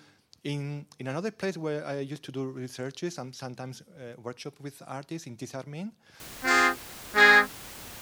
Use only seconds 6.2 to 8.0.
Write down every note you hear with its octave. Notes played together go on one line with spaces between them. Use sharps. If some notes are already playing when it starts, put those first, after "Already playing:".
C4 F4 G#4
G#3 C4 G#4